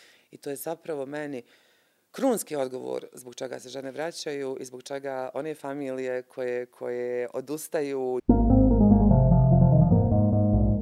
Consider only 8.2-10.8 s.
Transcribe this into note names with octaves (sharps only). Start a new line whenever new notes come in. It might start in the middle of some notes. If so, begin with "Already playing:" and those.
G#1 A#3
G#2 C4
G#2 A#3
G#3
G#1 A#3
G#3
C3 F3
C3 F3
F1 F3
F3
F1 D#3
F3
G#2 A#3
G#2
G#2
A#1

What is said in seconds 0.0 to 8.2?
i to je zapravo meni krunski odgovor zbog čega se žene vraćaju i zbog čega one familije koje, koje odustaju